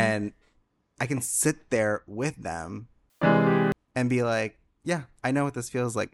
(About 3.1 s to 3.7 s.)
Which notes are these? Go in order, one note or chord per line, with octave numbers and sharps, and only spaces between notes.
C3 E3 G#3 D5
G#4
G4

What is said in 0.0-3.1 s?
And I can sit there with them